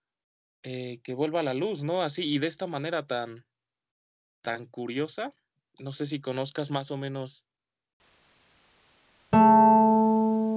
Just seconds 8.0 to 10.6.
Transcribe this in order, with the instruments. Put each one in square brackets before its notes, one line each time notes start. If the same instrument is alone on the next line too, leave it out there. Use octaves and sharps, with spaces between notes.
[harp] A3